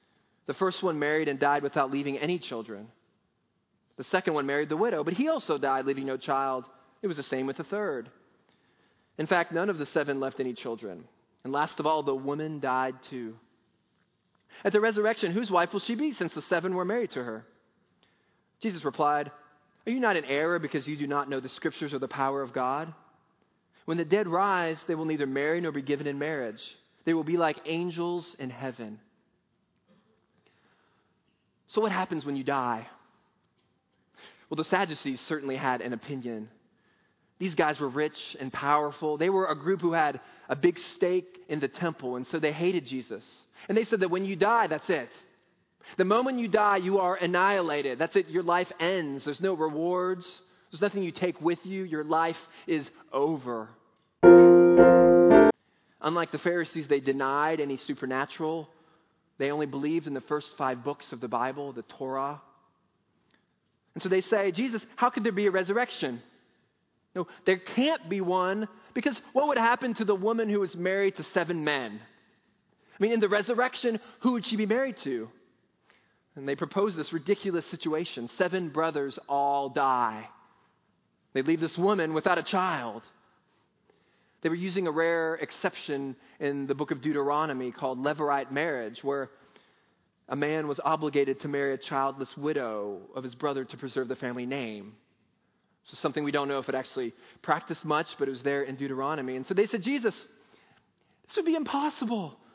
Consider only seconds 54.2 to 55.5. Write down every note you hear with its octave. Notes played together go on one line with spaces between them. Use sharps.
F3 C4 F4 A#4
F3 C4 F4 A#4
A3 D4 G4 A#4